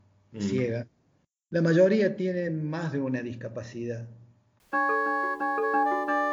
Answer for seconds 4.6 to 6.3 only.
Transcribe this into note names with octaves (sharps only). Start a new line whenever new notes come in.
D4 C#5
A4
D4
F#4
D4 C#5
A4 C#5
D4
D5
F#4
D4 D5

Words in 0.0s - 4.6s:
mm. ciega. La mayoría tienen más de una discapacidad.